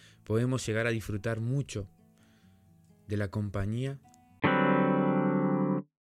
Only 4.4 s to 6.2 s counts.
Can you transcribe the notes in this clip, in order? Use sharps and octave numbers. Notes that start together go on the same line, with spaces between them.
D3 F#3 G3 C4 B4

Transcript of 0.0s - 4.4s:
Podemos llegar a disfrutar mucho de la compañía